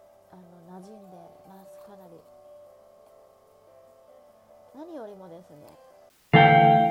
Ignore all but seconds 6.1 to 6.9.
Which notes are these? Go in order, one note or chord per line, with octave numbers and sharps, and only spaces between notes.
D3 E3 A3 F5 G5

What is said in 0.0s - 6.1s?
あの馴染んでます。かなり。何よりもですね